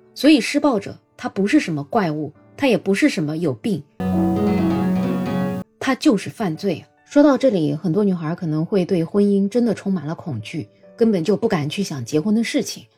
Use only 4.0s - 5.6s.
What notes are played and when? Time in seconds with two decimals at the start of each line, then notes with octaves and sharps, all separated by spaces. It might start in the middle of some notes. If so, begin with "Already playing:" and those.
Already playing: F#2 B3
4.12 F#3 E4
4.36 F#2 G#3
4.47 F#3
4.58 C#3 F#3 E4
4.70 C#3
4.81 F#3
4.95 B2
5.03 C#3 B3 F#4
5.26 C#3 F#3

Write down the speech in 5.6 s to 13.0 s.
他就是犯罪。说到这里，很多女孩可能会对婚姻真的充满了恐惧，根本就不敢去想结婚的事情。